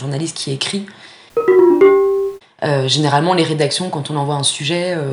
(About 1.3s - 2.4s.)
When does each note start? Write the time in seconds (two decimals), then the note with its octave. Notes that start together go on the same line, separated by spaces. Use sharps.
1.37 A#4
1.48 F#4
1.59 F4
1.70 D4
1.81 G4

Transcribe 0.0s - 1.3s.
journaliste qui écrit.